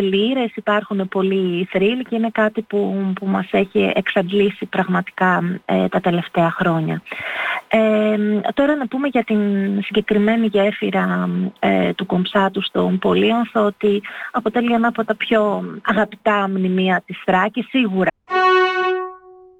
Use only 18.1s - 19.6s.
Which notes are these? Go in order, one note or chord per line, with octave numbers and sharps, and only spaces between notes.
F#4